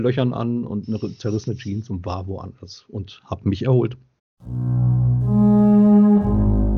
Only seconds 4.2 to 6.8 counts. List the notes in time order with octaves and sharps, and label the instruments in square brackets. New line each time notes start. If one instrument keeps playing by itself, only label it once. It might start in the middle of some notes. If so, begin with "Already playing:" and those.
[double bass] B1
G#3
G#1